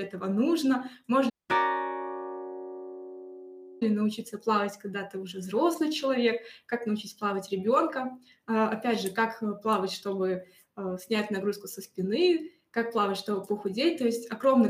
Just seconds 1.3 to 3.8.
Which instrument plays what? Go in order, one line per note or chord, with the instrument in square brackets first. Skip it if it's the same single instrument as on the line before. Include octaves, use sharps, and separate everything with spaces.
[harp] C#4 F#4 A#4 D5 A#5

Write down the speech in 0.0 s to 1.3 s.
этого нужно, можно